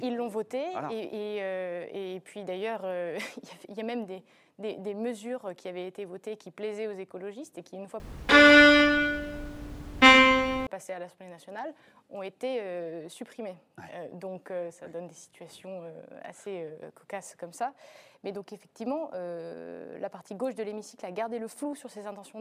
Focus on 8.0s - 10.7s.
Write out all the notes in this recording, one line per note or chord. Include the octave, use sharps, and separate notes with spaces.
D4
C4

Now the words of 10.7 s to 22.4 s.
passées à l'Assemblée nationale, ont été supprimées. Donc ça donne des situations assez cocasses comme ça. Mais donc effectivement, la partie gauche de l'hémicycle a gardé le flou sur ses intentions